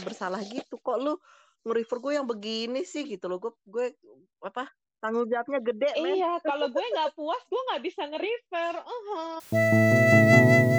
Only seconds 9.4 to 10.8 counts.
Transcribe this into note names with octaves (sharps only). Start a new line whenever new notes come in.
A2 E5
A2
B2
A2 C#3
B2 D3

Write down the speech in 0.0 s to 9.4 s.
bersalah gitu. Kok lu nge-refer gue yang begini sih gitu loh. Gue gue apa tanggung jawabnya gede men. Iya, kalau gue nggak puas, gue nggak bisa nge-refer. Uh-huh.